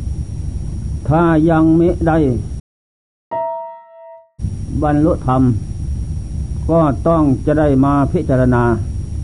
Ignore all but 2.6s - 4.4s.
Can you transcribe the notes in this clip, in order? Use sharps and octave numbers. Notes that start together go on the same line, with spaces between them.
E5 A#5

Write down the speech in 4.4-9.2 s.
บรรลุธรรมก็ต้องจะได้มาพิจารณา